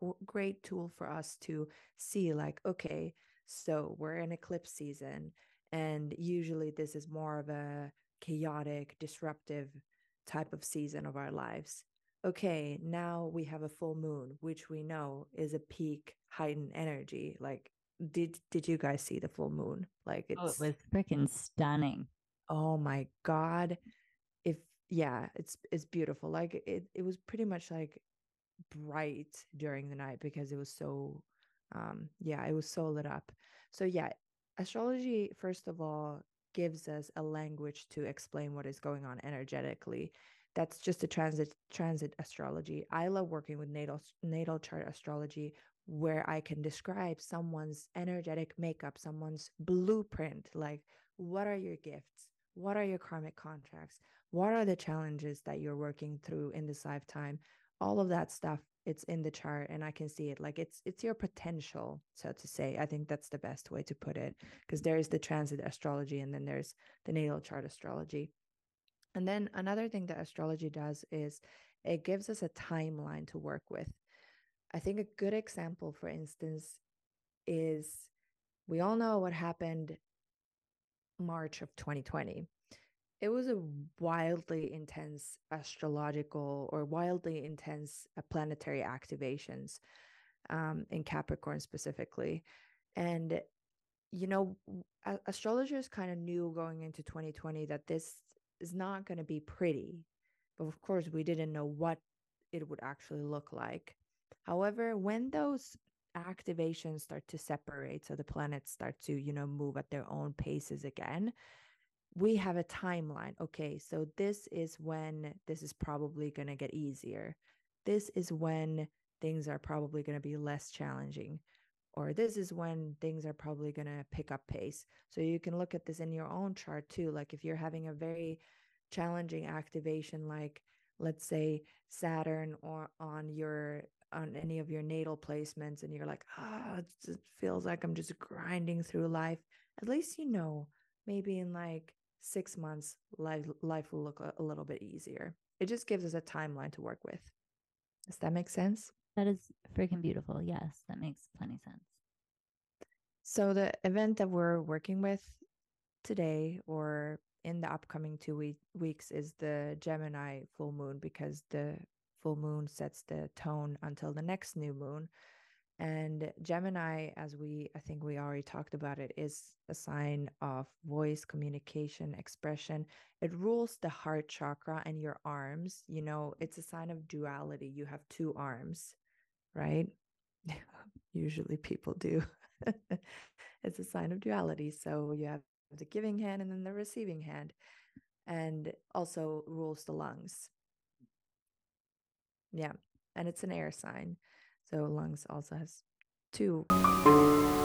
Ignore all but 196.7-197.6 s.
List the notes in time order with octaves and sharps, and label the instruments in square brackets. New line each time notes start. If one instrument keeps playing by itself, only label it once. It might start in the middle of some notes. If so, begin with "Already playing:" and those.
Already playing: [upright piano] F#2 D#6
D6
D3 C6